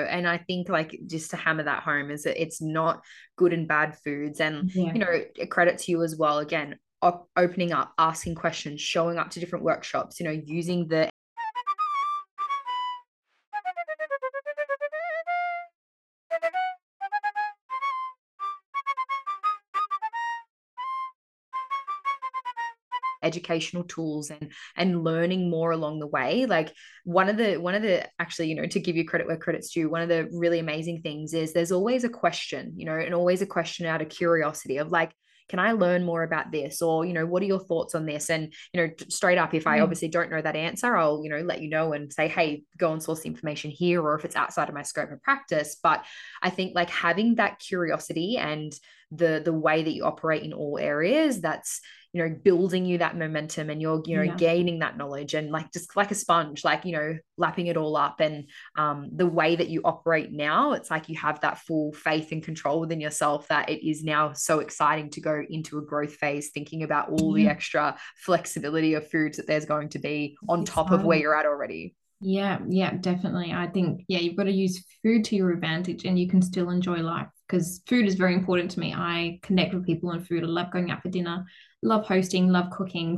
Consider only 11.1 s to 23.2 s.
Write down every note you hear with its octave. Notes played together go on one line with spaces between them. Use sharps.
A#5
A5
B5
D6
D#6
D6
C#6
D6
D6
C#6
B5
G#5
F#5
F5
D#5
D#5
C#5
C5
C#5
D5
D5
C#5
D5
D#5
E5
F5
D#5
E5
F5
E5
E5
F#5
G5
G#5
G#5
G#5
C6
C#6
C6
D6
C#6
C#6
C6
C#6
D6
D#6
D6
D#6
D6
A5
A#5
B5
C6
C6
C#6
D6
C#6
C6
C6
B5
A#5
B5
C6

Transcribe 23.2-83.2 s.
educational tools and and learning more along the way. Like one of the one of the actually, you know, to give you credit where credit's due, one of the really amazing things is there's always a question, you know, and always a question out of curiosity of like, can I learn more about this? Or, you know, what are your thoughts on this? And, you know, straight up, if I mm. obviously don't know that answer, I'll, you know, let you know and say, hey, go and source the information here, or if it's outside of my scope of practice. But I think like having that curiosity and the the way that you operate in all areas, that's you know building you that momentum and you're you know yeah. gaining that knowledge and like just like a sponge like you know lapping it all up and um, the way that you operate now it's like you have that full faith and control within yourself that it is now so exciting to go into a growth phase thinking about all yeah. the extra flexibility of foods that there's going to be on it's top fun. of where you're at already yeah, yeah, definitely. I think, yeah, you've got to use food to your advantage and you can still enjoy life because food is very important to me. I connect with people on food. I love going out for dinner love hosting, love cooking.